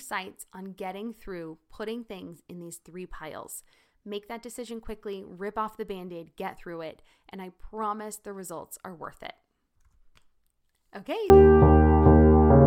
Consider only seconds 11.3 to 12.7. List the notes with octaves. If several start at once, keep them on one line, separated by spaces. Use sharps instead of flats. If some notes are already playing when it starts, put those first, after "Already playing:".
Already playing: D#2 G4
D#2
D#2
C#3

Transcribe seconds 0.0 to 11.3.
sights on getting through putting things in these three piles Make that decision quickly, rip off the band aid, get through it, and I promise the results are worth it. Okay,